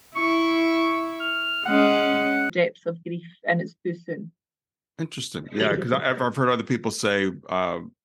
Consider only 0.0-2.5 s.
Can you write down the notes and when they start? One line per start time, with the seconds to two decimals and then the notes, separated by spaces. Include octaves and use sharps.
0.16 E4 C#6
1.20 F6
1.66 G#3 C#4 F#5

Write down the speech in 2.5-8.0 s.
depths of grief and it's too soon. Interesting. Yeah, because I've, I've heard other people say, uh,